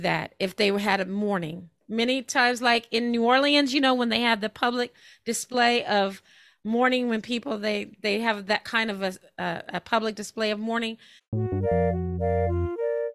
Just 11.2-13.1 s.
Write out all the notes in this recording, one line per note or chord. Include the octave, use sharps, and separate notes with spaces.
A2 F#4
G2
A#4 D5 F5
F2
F#4
A#4 D5 F5
F4
A#4 D5